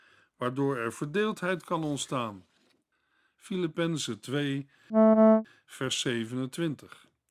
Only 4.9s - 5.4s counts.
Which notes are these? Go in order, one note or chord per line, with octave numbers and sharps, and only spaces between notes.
A3
A3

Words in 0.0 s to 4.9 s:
waardoor er verdeeldheid kan ontstaan. Filippenzen 2,